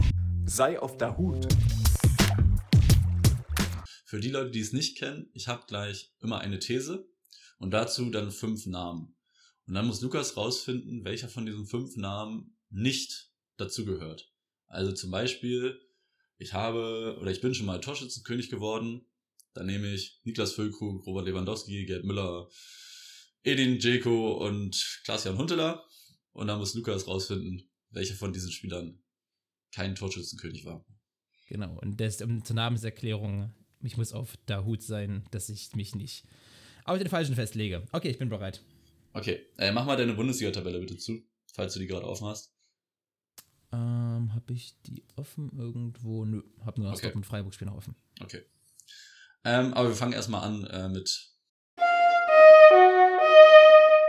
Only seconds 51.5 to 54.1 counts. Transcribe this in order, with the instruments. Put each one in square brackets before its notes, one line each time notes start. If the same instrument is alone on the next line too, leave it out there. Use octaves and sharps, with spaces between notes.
[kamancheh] F5
D#5
F#4
D#5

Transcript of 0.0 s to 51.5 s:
Sei auf der Hut. Für die Leute, die es nicht kennen, ich habe gleich immer eine These und dazu dann fünf Namen. Und dann muss Lukas rausfinden, welcher von diesen fünf Namen nicht dazugehört. Also zum Beispiel, ich habe oder ich bin schon mal Torschützenkönig geworden. Dann nehme ich Niklas Füllkrug, Robert Lewandowski, Gerd Müller, Edin Dzeko und Klaas-Jan Huntelaar. Und dann muss Lukas rausfinden, welcher von diesen Spielern kein Torschützenkönig war. Genau, und das um, zur Namenserklärung, ich muss auf der Hut sein, dass ich mich nicht auf den falschen festlege. Okay, ich bin bereit. Okay, äh, mach mal deine Bundesliga-Tabelle bitte zu, falls du die gerade offen hast. Ähm, hab ich die offen irgendwo? Nö, hab nur das Okay. Dortmund Freiburg Spiel noch offen. Okay. Ähm, aber wir fangen erstmal an äh, mit,